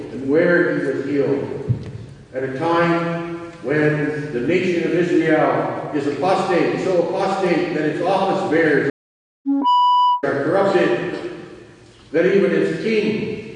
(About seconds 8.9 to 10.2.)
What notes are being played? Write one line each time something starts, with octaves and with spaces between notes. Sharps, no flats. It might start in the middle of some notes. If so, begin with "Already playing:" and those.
C#4
B5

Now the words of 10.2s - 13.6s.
are corrupted, that even its king